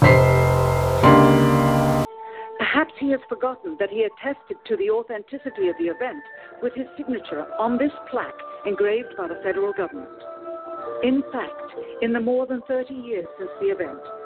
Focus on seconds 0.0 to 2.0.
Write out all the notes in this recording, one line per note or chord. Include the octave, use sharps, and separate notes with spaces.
F1 C3 C5 B6 C7
C#2 D3 A#3 G4 D5 C6